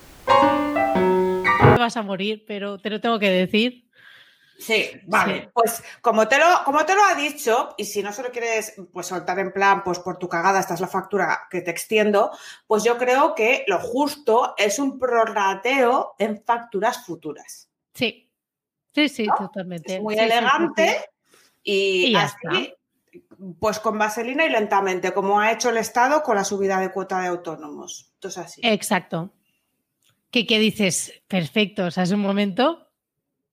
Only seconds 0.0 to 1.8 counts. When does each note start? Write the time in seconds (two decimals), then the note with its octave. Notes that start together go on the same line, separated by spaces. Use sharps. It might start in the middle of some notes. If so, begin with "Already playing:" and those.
0.27 C5 C#5 G#5 A#5 C6 C#6
0.42 D4
0.76 E5 G5
0.95 F#3
1.45 A#5 D6 A#6 B6 C#7
1.60 D1 D2 B2 G#4